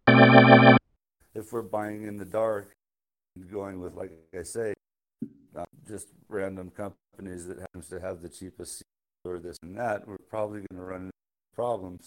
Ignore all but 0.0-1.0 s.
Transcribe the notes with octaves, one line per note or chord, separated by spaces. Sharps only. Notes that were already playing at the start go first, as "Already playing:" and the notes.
B2 A3 C4 D5 G5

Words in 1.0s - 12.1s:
if we're buying in the dark, and going with, like I say, uh, just random companies that happens to have the cheapest or this and that, we're probably going to run into problems.